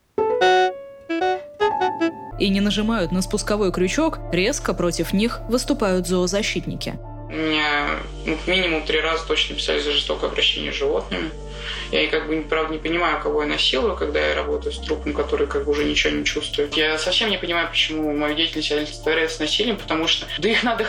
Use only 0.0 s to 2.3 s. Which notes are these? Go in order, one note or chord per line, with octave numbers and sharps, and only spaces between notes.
A4
B4
F#4 C#5
E4
F#4 D5
G#4 A5
G#5
F#4 A5
E4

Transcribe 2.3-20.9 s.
и не нажимают на спусковой крючок, резко против них выступают зоозащитники. Ну, минимум три раза точно писали за жестокое обращение с животными. Я, как бы, правда, не понимаю, кого я насилую, когда я работаю с трупом, который, как бы, уже ничего не чувствует. Я совсем не понимаю, почему мою деятельность олицетворяет с насилием, потому что, да их надо